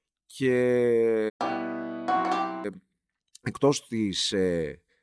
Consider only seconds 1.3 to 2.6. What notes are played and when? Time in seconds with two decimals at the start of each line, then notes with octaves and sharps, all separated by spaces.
1.40 B2 G3 B3 E4 G4
2.08 F#3 C4 E4 F#4
2.25 F#4
2.32 G4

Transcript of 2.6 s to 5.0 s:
εκτός της ε,